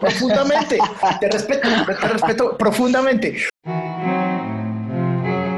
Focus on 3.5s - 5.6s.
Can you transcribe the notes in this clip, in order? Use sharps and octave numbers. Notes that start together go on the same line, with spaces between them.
D#3 E3 F#4
F#3 C4 D#4
A2
C3 F3
F#2 F#3 G#4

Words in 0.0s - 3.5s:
profundamente, te respeto, te respeto profundamente.